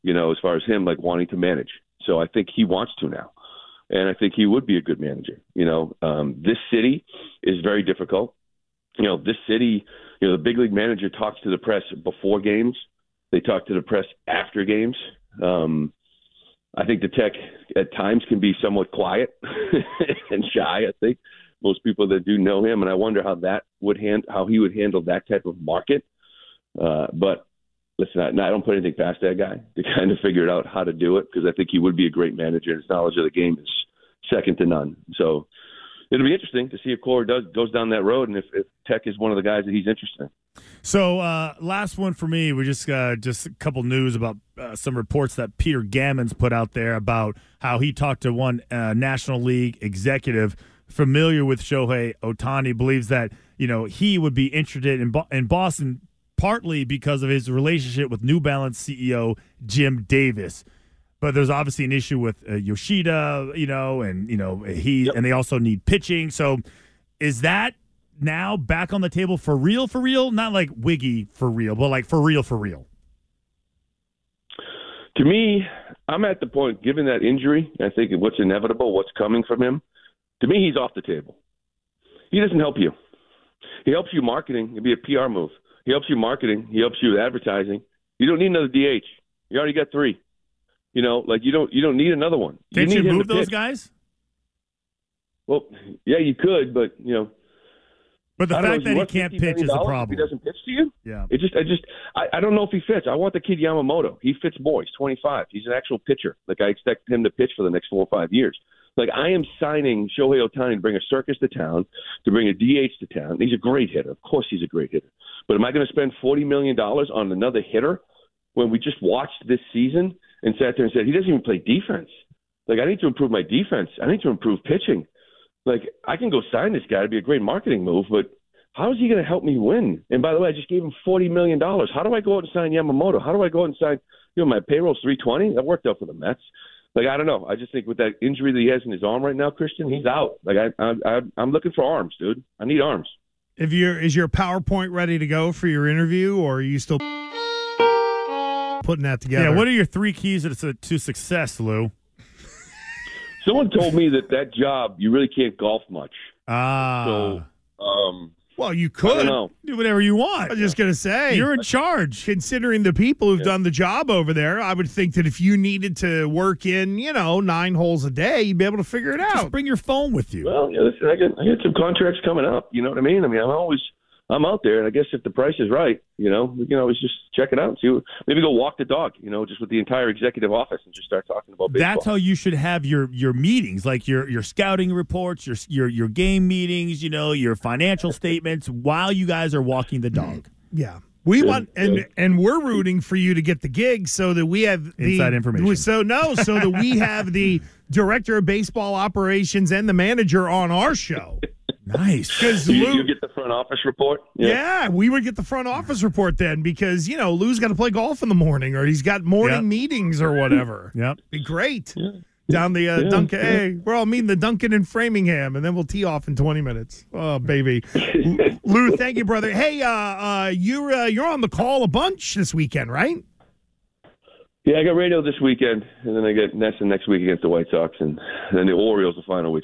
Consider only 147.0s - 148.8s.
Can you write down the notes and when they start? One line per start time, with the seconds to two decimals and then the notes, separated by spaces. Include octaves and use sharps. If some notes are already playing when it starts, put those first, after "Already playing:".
Already playing: D4
147.33 A#4
147.80 G4 A#4
148.28 C#4